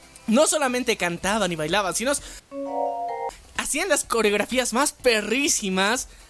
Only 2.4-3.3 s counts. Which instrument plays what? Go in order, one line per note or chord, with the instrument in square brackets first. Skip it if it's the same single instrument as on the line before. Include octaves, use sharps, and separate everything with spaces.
[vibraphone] C#4 C#5
B4 C#5 D5 F5 F#5 A#5
F5
A#4 C5 G5 G#5 A#5